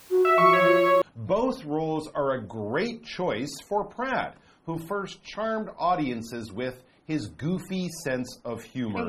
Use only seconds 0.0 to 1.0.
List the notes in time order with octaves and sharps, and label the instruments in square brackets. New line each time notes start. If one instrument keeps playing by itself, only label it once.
[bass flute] F#4
[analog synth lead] E5
[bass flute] F3 [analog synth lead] C#6
[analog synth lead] C#5
[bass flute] F4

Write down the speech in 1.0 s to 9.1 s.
Both roles are a great choice for Pratt, who first charmed audiences with his goofy sense of humor.